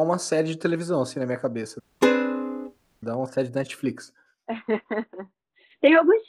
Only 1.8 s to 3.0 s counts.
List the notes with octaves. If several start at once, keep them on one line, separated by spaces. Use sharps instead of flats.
C4 D4 G#4 B4